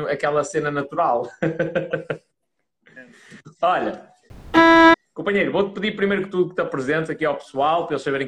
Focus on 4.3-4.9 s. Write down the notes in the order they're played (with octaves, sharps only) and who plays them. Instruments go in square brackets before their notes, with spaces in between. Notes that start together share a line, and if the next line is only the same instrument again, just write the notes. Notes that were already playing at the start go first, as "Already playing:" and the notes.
[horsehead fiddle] E4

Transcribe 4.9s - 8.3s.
companheiro, vou-te pedir primeiro que tu que te apresentes aqui ao pessoal, para eles saberem